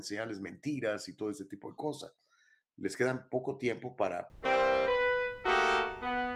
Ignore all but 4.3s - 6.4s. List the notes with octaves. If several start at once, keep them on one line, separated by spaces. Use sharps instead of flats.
E3 G3 A#3 C4
B4
A3 A#3 D#4 F#4 G4 A4
B3